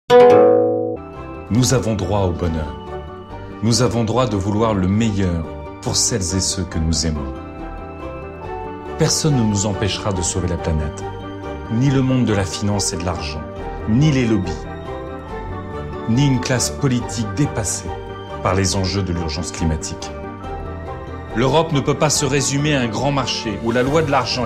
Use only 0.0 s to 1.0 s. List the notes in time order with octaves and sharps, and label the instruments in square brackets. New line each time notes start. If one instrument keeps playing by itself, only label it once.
[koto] B3
G#3
A2